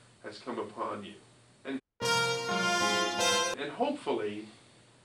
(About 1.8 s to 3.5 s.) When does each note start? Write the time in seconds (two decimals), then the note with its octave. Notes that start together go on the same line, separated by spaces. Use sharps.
2.01 C3 F3 A#4
2.49 F#3 G#3 F4
2.80 C4 E4 G#4
3.17 F4 B4 C5 E5 A5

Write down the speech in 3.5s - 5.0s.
and hopefully,